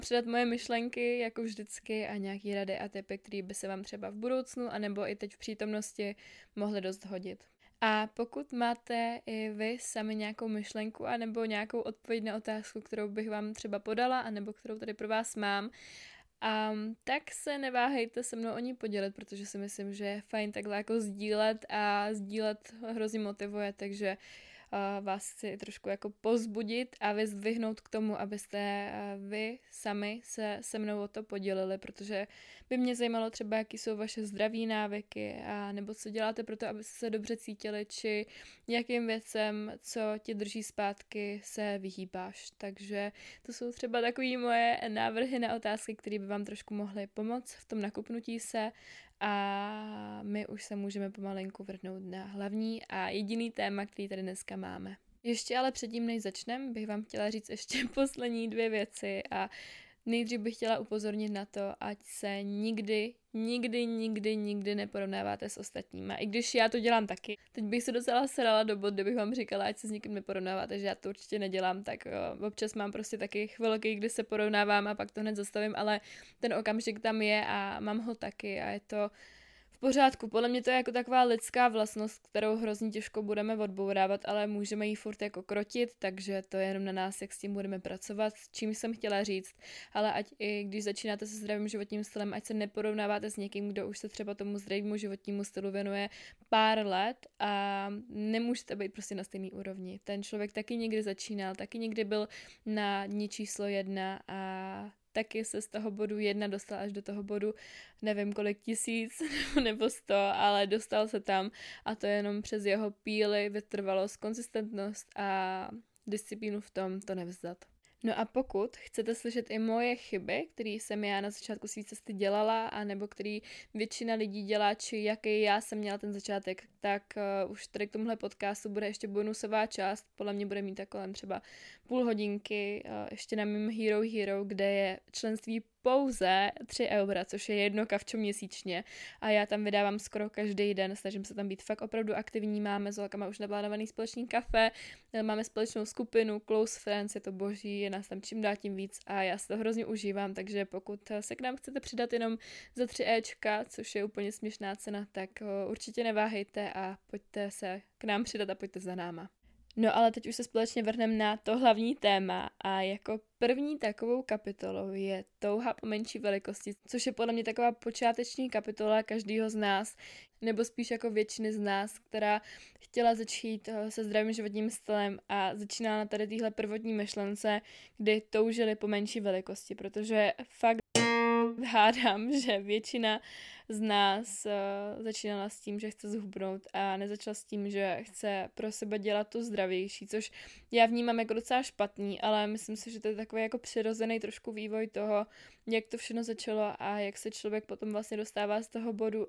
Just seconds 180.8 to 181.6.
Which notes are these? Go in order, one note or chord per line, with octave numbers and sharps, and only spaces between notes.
A#3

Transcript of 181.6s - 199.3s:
hádám, že většina z nás uh, začínala s tím, že chce zhubnout a nezačala s tím, že chce pro sebe dělat to zdravější, což já vnímám jako docela špatný, ale myslím si, že to je takový jako přirozený přirozený trošku vývoj toho, jak to všechno začalo a jak se člověk potom vlastně dostává z toho bodu